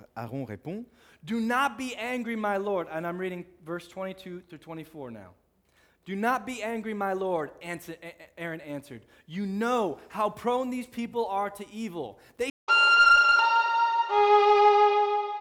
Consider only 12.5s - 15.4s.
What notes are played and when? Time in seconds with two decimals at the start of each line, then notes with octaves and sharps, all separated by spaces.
12.69 F6
13.41 A#5
14.10 G#4